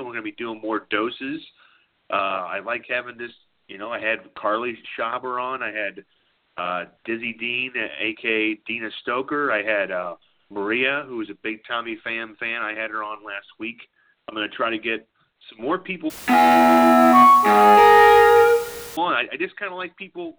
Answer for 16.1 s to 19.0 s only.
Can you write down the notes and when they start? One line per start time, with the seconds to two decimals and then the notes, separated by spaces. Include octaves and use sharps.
16.29 B3 E4 G#5
17.13 C#6
17.46 G#2 G#4
17.78 A#4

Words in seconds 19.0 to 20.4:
on. I, I just kind of like people,